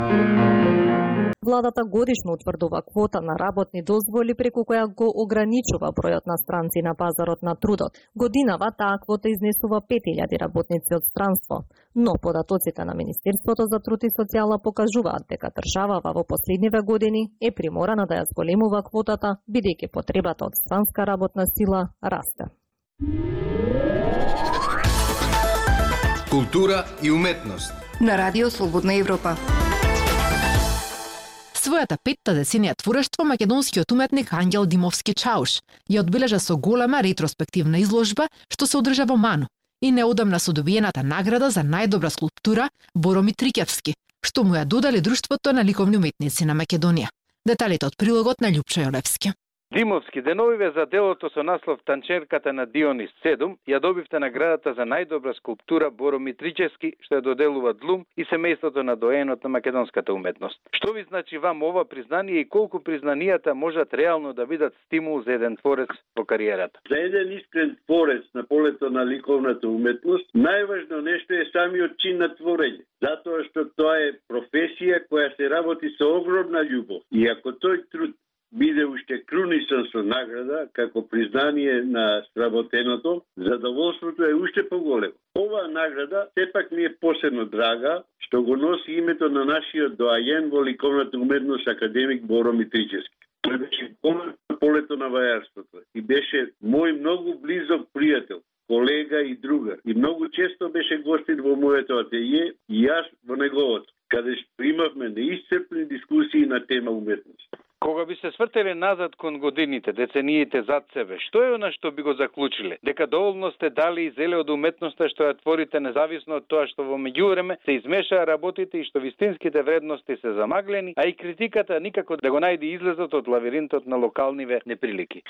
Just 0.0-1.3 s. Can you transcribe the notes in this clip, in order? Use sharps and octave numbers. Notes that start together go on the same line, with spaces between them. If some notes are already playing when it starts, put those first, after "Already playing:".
Already playing: A#2
G#3
A#2
F3
A#2
G#3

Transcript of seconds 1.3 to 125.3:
Владата годишно утврдува квота на работни дозволи преку која го ограничува бројот на странци на пазарот на трудот. Годинава таа квота изнесува 5000 работници од странство, но податоците на Министерството за труд и социјала покажуваат дека државава во последниве години е приморана да ја зголемува квотата, бидејќи потребата од странска работна сила расте. Култура и уметност на Радио Слободна Европа својата петта деценија творештво македонскиот уметник Ангел Димовски Чауш ја одбележа со голема ретроспективна изложба што се одржа во Ману и неодамна со добиената награда за најдобра скулптура Бороми Трикевски, што му ја додали Друштвото на ликовни уметници на Македонија. Деталите од прилогот на Љупчо Јолевски. Димовски деновиве за делото со наслов Танчерката на Дионис 7 ја добивте наградата за најдобра скулптура Боро Митричевски, што ја доделува Длум и семејството на доенот на македонската уметност. Што ви значи вам ова признание и колку признанијата можат реално да бидат стимул за еден творец во кариерата? За еден искрен творец на полето на ликовната уметност, најважно нешто е самиот чин на творење затоа што тоа е професија која се работи со огромна љубов. И ако тој труд биде уште крунисан со награда како признание на сработеното, задоволството е уште поголемо. Оваа награда сепак ми е посебно драга, што го носи името на нашиот доајен во ликовната уметност академик Боро Митричевски. Тој беше на полето на вајарството и беше мој многу близок пријател, колега и другар. И многу често беше гостин во моето ателје и јас во неговото, каде што имавме неисцрпни дискусии на тема уметност. Кога би се свртеле назад кон годините, децениите зад себе, што е она што би го заклучиле? Дека доволно сте дали и зеле од уметноста што ја творите независно од тоа што во меѓувреме се измешаа работите и што вистинските вредности се замаглени, а и критиката никако да го најде излезот од лавиринтот на локалниве неприлики.